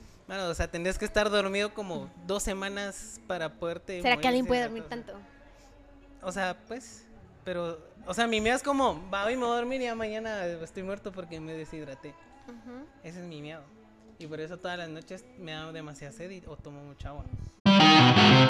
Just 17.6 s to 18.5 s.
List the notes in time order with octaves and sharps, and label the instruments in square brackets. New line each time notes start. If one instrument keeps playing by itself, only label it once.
[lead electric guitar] G3
D#4 G5
B2
G#2 F#4
C3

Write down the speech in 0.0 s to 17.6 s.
bueno, o sea, tendrías que estar dormido como dos semanas para poderte. ¿Será que alguien puede dormir tanto? O sea, pues, pero, o sea, mi miedo es como, va, hoy me voy a dormir y ya mañana estoy muerto porque me deshidraté. Ese es mi miedo. Y por eso todas las noches me da demasiada sed y, o tomo mucha agua.